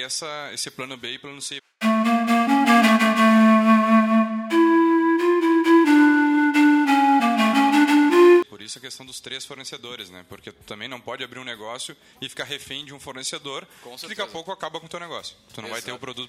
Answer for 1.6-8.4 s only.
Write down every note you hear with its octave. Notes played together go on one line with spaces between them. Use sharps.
A3
A#3
A#3
C#4
A#3
A3
A3
A3
E4
F4
E4
E4
D4
D4
C#4
A#3
A3
C#4
D4
D4
F4